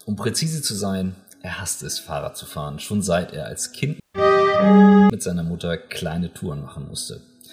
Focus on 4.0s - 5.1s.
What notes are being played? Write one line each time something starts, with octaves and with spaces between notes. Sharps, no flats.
G4 D#5
G3 G#4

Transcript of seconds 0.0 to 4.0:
Um präzise zu sein, er hasst es, Fahrrad zu fahren, schon seit er als Kind